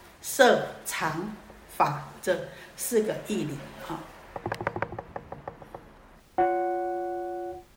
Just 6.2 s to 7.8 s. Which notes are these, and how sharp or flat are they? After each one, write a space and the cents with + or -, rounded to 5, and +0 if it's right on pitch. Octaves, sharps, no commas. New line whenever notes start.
F4 +0 C#5 +25 F#5 +0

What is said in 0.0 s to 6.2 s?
色、常、法这四个义理。好，